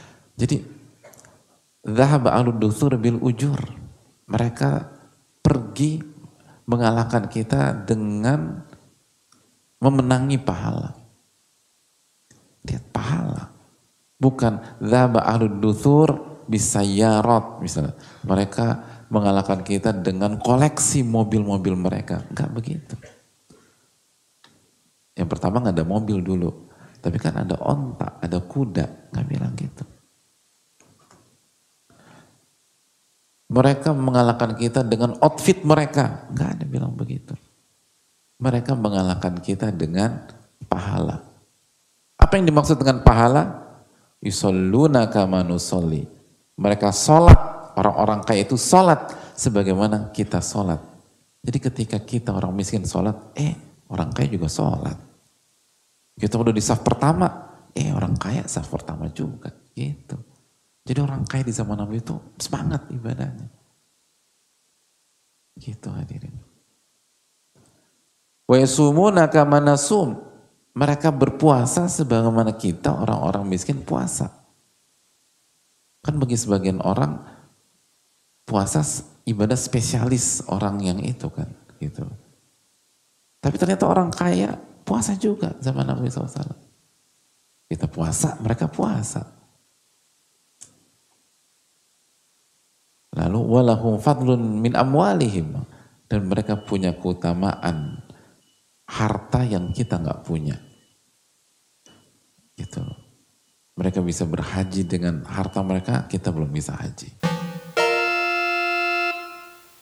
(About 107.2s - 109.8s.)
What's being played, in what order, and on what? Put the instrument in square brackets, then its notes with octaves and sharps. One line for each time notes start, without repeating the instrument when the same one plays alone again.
[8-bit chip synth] E3 F3
[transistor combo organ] F4 E6 [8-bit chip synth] A#4 D#5 A#5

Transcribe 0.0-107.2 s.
jadi Zahaba ahlud duthuri bil ujur. Mereka pergi mengalahkan kita dengan memenangi pahala. Lihat pahala. Bukan dhaba ahlud duthur bisayyarat misalnya. Mereka mengalahkan kita dengan koleksi mobil-mobil mereka. Enggak begitu. Yang pertama nggak ada mobil dulu. Tapi kan ada onta, ada kuda. Nggak bilang gitu. Mereka mengalahkan kita dengan outfit mereka. Enggak ada bilang begitu. Mereka mengalahkan kita dengan pahala. Apa yang dimaksud dengan pahala? Yusalluna kama. Mereka sholat, orang-orang kaya itu sholat sebagaimana kita sholat. Jadi ketika kita orang miskin sholat, eh orang kaya juga sholat. Kita udah di saf pertama, eh orang kaya saf pertama juga. Gitu. Jadi orang kaya di zaman Nabi itu semangat ibadahnya. Gitu hadirin. Wa yasumuna kama. Mereka berpuasa sebagaimana kita orang-orang miskin puasa. Kan bagi sebagian orang puasa ibadah spesialis orang yang itu kan gitu. Tapi ternyata orang kaya puasa juga zaman Nabi SAW. Kita puasa, mereka puasa. Lalu walahum fadlun min amwalihim dan mereka punya keutamaan harta yang kita nggak punya. Gitu. Mereka bisa berhaji dengan harta mereka, kita belum bisa haji.